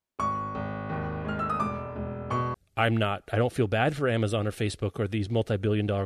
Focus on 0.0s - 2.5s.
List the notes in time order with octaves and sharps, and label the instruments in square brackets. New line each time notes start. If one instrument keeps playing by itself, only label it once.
[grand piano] G#1 C#6
G#1
D#2
G#3 F6
E6
D#6
E1 D6
E1
B2 C#6